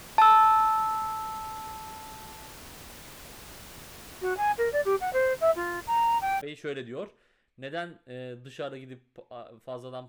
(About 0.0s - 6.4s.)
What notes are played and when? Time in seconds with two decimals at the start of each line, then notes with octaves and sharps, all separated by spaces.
0.18 A5 E6
4.21 F#4
4.37 G#5
4.58 A#4
4.73 D5
4.85 G4
5.01 F#5
5.13 C5
5.41 E5
5.56 F4
5.87 A#5
6.21 G5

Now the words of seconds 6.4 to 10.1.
Bey şöyle diyor. Neden e, dışarı gidip fazladan